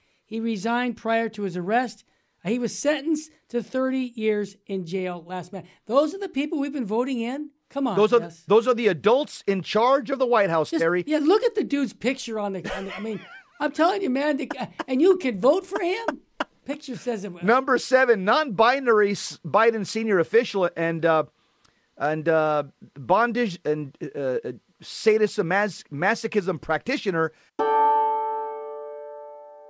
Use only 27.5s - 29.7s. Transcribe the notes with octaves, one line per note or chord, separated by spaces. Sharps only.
A4 D5 G5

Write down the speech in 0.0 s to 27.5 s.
He resigned prior to his arrest. He was sentenced to 30 years in jail last month. Those are the people we've been voting in. Come on, those are those are the adults in charge of the White House, Just, Terry. Yeah, look at the dude's picture on the. On the I mean, I'm telling you, man, the, and you can vote for him. Picture says it. Number seven, non-binary Biden senior official and uh, and uh, bondage and uh, sadism mas- masochism practitioner